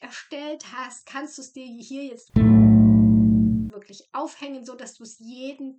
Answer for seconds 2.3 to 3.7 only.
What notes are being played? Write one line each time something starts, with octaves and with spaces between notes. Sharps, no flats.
B1 A2 A3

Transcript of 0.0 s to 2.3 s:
erstellt hast, kannst du es dir hier jetzt